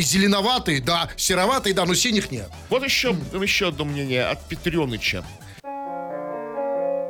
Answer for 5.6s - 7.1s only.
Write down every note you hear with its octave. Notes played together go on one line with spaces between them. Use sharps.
C#4
F3
D3
A#3
C#4
F3